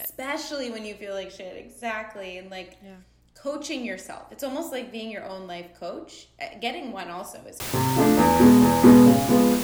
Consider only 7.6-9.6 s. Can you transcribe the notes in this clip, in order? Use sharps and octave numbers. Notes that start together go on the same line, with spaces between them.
C3
F3 A3 D4
E2
B2 G#3 B3
E2
B2 G#3 B3
C#3
F3 G#3 B3